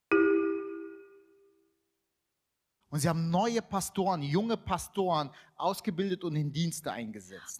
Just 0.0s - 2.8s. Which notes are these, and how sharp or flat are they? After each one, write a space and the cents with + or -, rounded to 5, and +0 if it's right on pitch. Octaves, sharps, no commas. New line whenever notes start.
E4 +0 G4 +20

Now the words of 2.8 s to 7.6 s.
Und sie haben neue Pastoren, junge Pastoren ausgebildet und in Dienste eingesetzt.